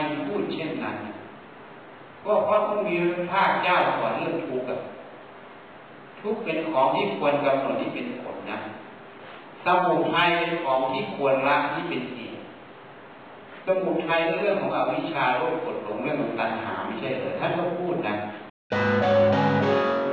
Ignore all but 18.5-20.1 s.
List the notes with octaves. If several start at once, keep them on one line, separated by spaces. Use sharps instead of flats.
G#2 B4 D#5
G#2 C#5 F#5
C#4 B4 D#5
F#3 G#4 C#5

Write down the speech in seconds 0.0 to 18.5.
พูดเช่นนั้นก็เพราะผู้มีพระภาคเจ้าสอนเรื่องทุกข์ทุกข์เป็นของที่ควรกำหนดที่เป็นผลนะสมุทัยเป็นของที่ควรละที่เป็นเหตุสมุทัยเรื่องของอวิชชาโรคกดหลงเรื่องของตัณหาไม่ใช่เหรอท่านก็พูดนะ